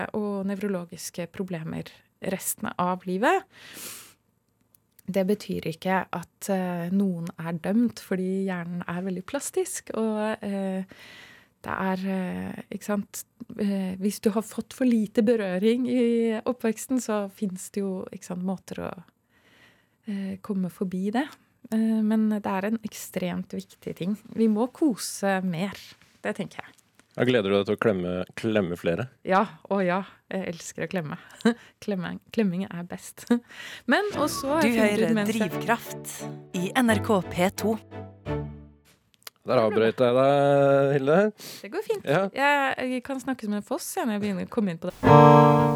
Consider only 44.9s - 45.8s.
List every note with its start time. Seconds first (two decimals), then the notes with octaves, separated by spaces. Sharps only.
45.03 D3 A#3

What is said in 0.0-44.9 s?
og nevrologiske problemer resten av livet. Det betyr ikke at uh, noen er dømt, fordi hjernen er veldig plastisk. og uh, det er uh, Ikke sant Eh, hvis du har fått for lite berøring i oppveksten, så fins det jo sant, måter å eh, komme forbi det. Eh, men det er en ekstremt viktig ting. Vi må kose mer. Det tenker jeg. Da gleder du deg til å klemme, klemme flere? Ja. Å ja. Jeg elsker å klemme. Klemming, klemming er best. Men også Du hører Drivkraft i NRK P2. Der avbrøt jeg deg, Hilde. Det går fint. Ja. Jeg, jeg, kan snakke som en foss ja, når jeg begynner å komme inn på